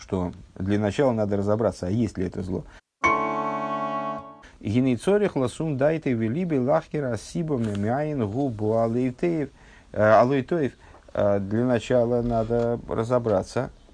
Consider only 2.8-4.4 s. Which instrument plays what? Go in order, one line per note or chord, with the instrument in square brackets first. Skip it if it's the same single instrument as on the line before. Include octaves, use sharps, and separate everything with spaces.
[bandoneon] D3 A3 [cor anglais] C#4 [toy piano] E4 C6 C#6 [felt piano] C#7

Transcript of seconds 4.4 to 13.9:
Гинецорих лосун дайте велиби лахкера сибом мяин губу э, алейтоев, а, для начала надо разобраться,